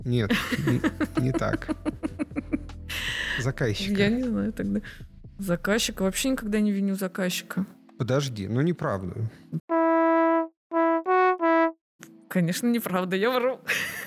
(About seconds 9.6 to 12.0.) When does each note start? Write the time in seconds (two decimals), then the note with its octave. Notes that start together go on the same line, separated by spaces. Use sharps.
9.71 E4
10.73 E4
11.07 F#4
11.41 E4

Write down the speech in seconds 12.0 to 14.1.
Конечно, неправда, я вру.